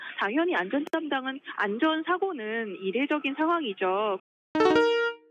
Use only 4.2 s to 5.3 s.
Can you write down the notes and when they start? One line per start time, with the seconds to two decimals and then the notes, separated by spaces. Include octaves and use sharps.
4.55 D#4
4.60 A4
4.65 F#4
4.70 D#4
4.76 A#4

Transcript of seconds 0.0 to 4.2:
당연히 안전 담당은 안전사고는 이례적인 상황이죠.